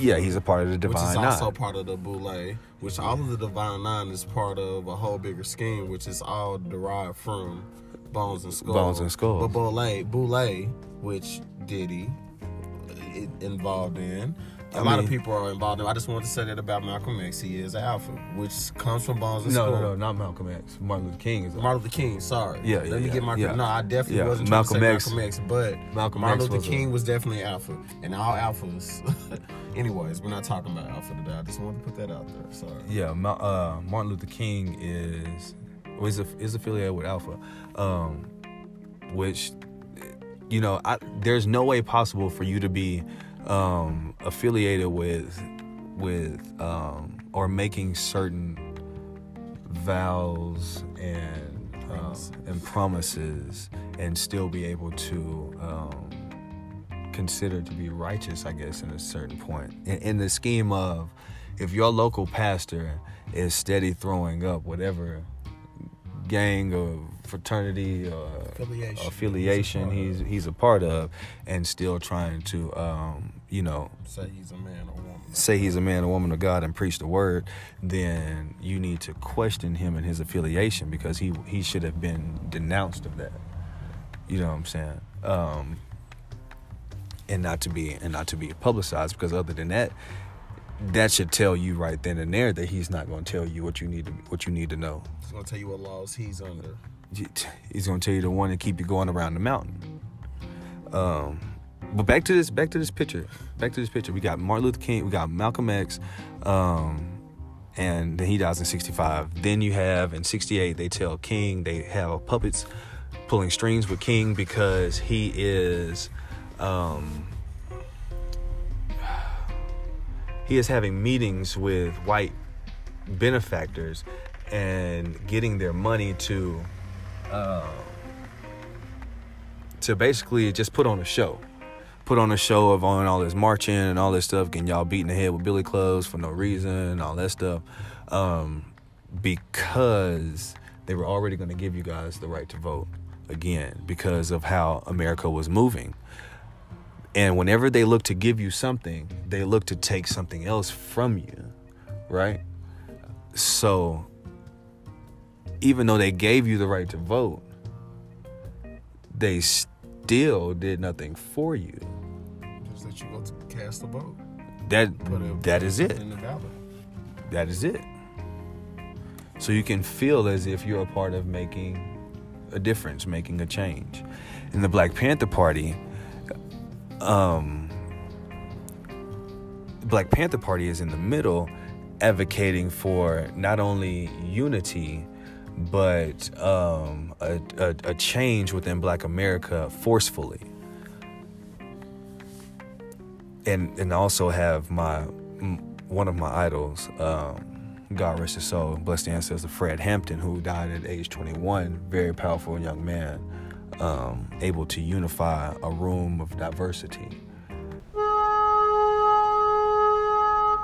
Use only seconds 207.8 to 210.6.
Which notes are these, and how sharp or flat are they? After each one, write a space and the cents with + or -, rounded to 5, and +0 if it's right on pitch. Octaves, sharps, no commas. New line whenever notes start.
G#4 +25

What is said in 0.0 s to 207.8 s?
yeah, he's a part of the Divine Nine. which is also Nine. part of the Boule, which all of the Divine Nine is part of a whole bigger scheme, which is all derived from Bones and Skull. Bones and Skull. But Boule, Boule, which Diddy uh, i- involved in. A I lot of people are involved in. I just wanted to say that about Malcolm X. He is an alpha, which comes from Bones and No, Skull. no, no, not Malcolm X. Martin Luther King is. Martin Luther King, sorry. Yeah, Let yeah, me yeah, get my yeah. no. I definitely Yeah, wasn't Malcolm trying to X- Malcolm X, but Malcolm Martin X Luther was a- King was definitely alpha, and all alphas. Anyways, we're not talking about alpha today. I just wanted to put that out there. Sorry. Yeah, uh, Martin Luther King is is, is affiliated with Alpha, um, which you know I, there's no way possible for you to be um, affiliated with with um, or making certain vows and um, and promises and still be able to um, consider to be righteous, I guess, in a certain point. In, in the scheme of if your local pastor is steady throwing up whatever gang or fraternity or Affiliation. affiliation he's he's a part of, and still trying to um, you know Say he's a man or woman. say he's a man or woman of God and preach the word, then you need to question him and his affiliation because he he should have been denounced of that. You know what I'm saying? Um, and not to be and not to be publicized because other than that, that should tell you right then and there that he's not going to tell you what you need to what you need to know. He's gonna tell you what laws he's under. He's going to tell you the one to keep you going around the mountain. Um, but back to this, back to this picture. Back to this picture. We got Martin Luther King. We got Malcolm X, um, and then he dies in '65. Then you have in '68 they tell King they have puppets pulling strings with King because he is. Um, he is having meetings with white benefactors and getting their money to uh, to basically just put on a show put on a show of on all this marching and all this stuff getting y'all beating the head with billy clubs for no reason and all that stuff um, because they were already going to give you guys the right to vote again because of how america was moving and whenever they look to give you something, they look to take something else from you, right? So even though they gave you the right to vote, they still did nothing for you. Just that you go to cast a vote. That Put it- that is it. The. That is it. So you can feel as if you're a part of making a difference, making a change. In the Black Panther Party, um, Black Panther Party is in the middle, advocating for not only unity, but um, a, a, a change within Black America forcefully. And and also have my one of my idols, um, God rest his soul, blessed ancestor, Fred Hampton, who died at age 21, very powerful young man, um, able to unify a room of diversity,